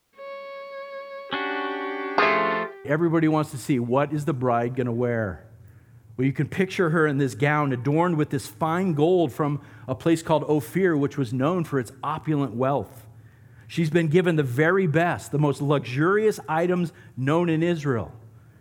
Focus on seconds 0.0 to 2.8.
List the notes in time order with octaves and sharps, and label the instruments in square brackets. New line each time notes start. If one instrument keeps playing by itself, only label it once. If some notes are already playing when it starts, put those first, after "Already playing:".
[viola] C#5
[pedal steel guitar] C#4 D4 F#4 [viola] G4
[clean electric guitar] F3 A3 F4 [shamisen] G#4 E5